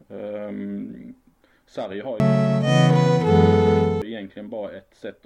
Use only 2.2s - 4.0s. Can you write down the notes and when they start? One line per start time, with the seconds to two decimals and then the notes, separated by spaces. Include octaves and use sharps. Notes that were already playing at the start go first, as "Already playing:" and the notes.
Already playing: C#3 F#3 A3 E5
2.64 C#3 E3 B3 D#5
2.93 B4
3.23 F#2 E3 G#3 B3 A4